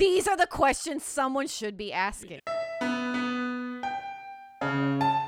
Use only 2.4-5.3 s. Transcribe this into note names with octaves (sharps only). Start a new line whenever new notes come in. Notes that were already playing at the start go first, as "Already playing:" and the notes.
E5
B3
B3
G5
C#3
A5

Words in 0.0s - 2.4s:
These are the questions someone should be asking.